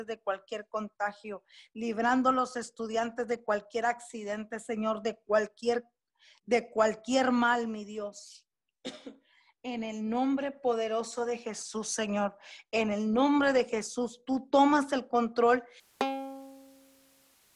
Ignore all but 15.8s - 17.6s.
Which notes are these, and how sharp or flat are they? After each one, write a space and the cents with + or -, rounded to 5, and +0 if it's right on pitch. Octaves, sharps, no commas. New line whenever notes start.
C#4 -45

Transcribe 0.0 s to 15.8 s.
de cualquier contagio, librando a los estudiantes de cualquier accidente, Señor, de cualquier de cualquier mal, mi Dios. en el nombre poderoso de Jesús, Señor. En el nombre de Jesús, tú tomas el control